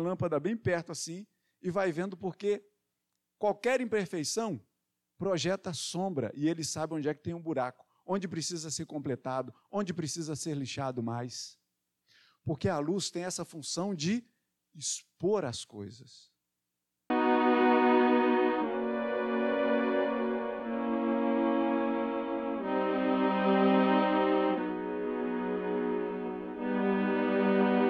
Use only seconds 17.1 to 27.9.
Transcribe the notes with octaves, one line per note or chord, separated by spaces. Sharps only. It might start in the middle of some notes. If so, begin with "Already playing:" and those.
Already playing: B3 D#4 F#4
A#3 C#4 F#4 B4 D5
A#3 C#4 E4
G3 C4 D#4
F#3 B3 D#4 G#4
G3 B3 D#4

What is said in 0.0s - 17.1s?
lâmpada bem perto assim e vai vendo porque qualquer imperfeição projeta sombra e ele sabe onde é que tem um buraco onde precisa ser completado, onde precisa ser lixado mais. Porque a luz tem essa função de expor as coisas.